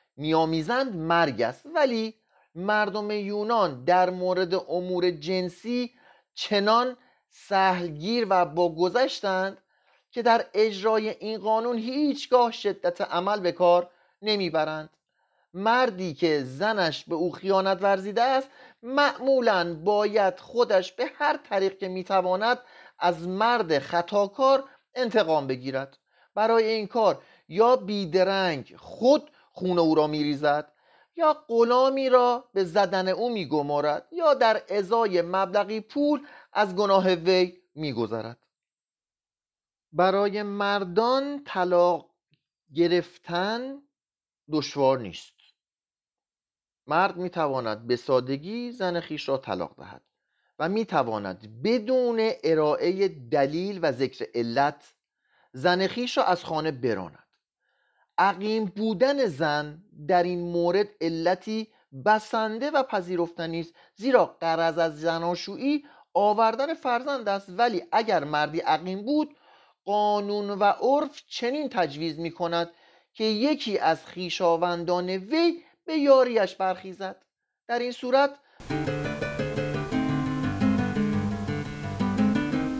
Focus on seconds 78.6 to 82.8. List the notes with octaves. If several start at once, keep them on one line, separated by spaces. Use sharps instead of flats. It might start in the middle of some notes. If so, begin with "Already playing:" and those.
D3 D#4 G4
D3 G#4 C5
D2 B4 D5
D2 B4 D5
D3 G#4 C5
D3 G#4 C5
D2 G4 B4
D2 C4 D#4
D3
D3
G2 B3 D4
G2 G#3 C4
D3 G3 B3
D3 G#3
G2
G2
D3
D3
G2
G2 G3 B3
D3 G#3 C4
D3 B3 D4
D#2 C4 D#4